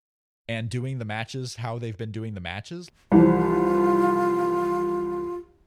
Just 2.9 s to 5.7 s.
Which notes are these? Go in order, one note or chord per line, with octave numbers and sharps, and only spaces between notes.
C2 E3 F3 F4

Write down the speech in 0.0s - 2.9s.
and doing the matches how they've been doing the matches?